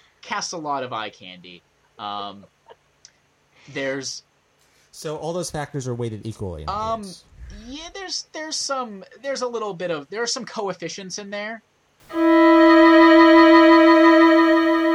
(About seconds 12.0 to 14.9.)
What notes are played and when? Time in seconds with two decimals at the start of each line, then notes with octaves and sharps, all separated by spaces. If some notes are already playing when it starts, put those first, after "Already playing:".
12.16 E4 D#5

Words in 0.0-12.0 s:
casts a lot of eye candy. Um, there's So all those factors are weighted equally. Um, case. yeah, there's there's some there's a little bit of there are some coefficients in there.